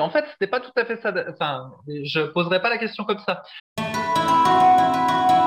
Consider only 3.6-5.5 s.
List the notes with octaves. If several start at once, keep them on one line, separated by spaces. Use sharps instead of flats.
A3
B4
E4
C4
F#4
C4
E4
B4
F#4
E4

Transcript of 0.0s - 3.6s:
En fait, c'était pas tout à fait ça. Enfin, je poserai pas la question comme ça.